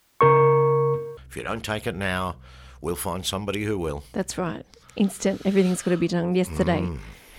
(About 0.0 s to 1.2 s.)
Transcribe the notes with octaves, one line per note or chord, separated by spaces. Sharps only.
C#3 A#4 C#6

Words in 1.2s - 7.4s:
If you don't take it now, we'll find somebody who will. That's right. Instant. Everything's got to be done yesterday. Mm.